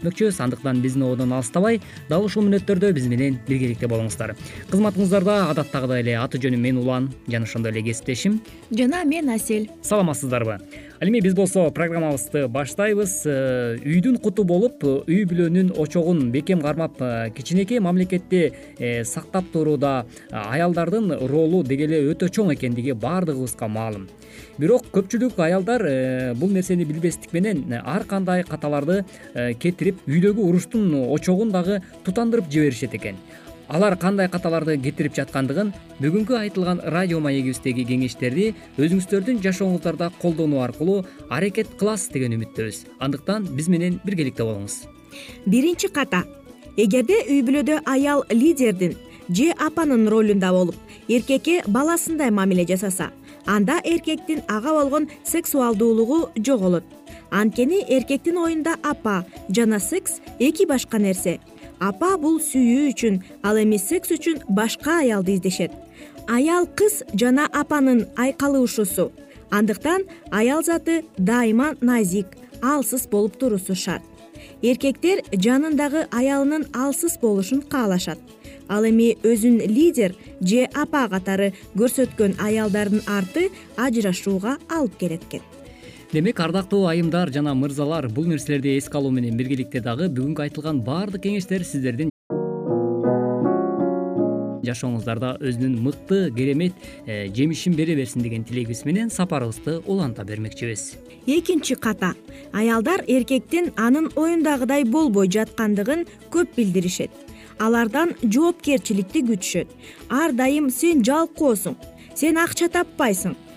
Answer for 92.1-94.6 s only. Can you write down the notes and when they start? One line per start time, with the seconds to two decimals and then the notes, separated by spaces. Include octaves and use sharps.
92.30 D#3 F#3 A#3 D#4
92.66 A#2 F3 B3
93.03 B2 G#3 B3
93.41 F3 G#3 C#4 F#4
93.78 F#3 C#4 F4
94.15 A#2 F3 G#3 C#4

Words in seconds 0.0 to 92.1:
өтмөкчүбүз. Андыктан биздин ободон алыстабай дал ушул мүнөттөрдө биз менен биргеликте болуңуздар. Кызматыңыздарда адаттагыдай эле аты жөнүм мен улан жана ошондой эле кесиптешим. Жана мен асель. Саламатсыздарбы ал эми биз болсо программабызды баштайбыз. Э, үйдүн куту болуп үй бүлөнүн очогун бекем кармап э, кичинекей мамлекетти э, сактап турууда аялдардын ролу деги эле өтө чоң экендиги баардыгыбызга маалым. Бирок көпчүлүк аялдар бул нерсени билбестик менен ар кандай каталарды кетирип үйдөгү уруштун очогун дагы тутандырып жиберишет экен алар кандай каталарды кетирип жаткандыгын бүгүнкү айтылган радио маегибиздеги кеңештерди өзүңүздөрдүн жашооңуздарда колдонуу аркылуу аракет кыласыз деген үмүттөбүз андыктан биз менен биргеликте болуңуз. Биринчи ката. Эгерде үй бүлөдө аял лидердин же апанын ролунда болуп эркекке баласындай мамиле жасаса анда эркектин ага болгон сексуалдуулугу жоголот анткени эркектин оюнда апа жана секс эки башка нерсе апа бул сүйүү үчүн ал эми секс үчүн башка аялды издешет. Аял кыз жана апанын айкалышуусу андыктан аял заты дайыма назик алсыз болуп туруусу шарт эркектер жанындагы аялынын алсыз болушун каалашат. Ал эми өзүн лидер же апа катары көрсөткөн аялдардын арты ажырашууга алып келет экен демек ардактуу айымдар жана мырзалар бул нерселерди эске алуу менен биргеликте дагы бүгүнкү айтылган баардык кеңештер сиздердин